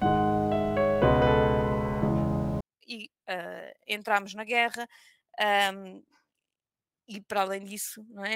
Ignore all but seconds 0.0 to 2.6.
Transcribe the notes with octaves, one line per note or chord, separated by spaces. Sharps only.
G#2 D#3 G#3 F#5
E5
C#5
C#2 B2 G#3 B4
B4
A4
E2 C#3 G#3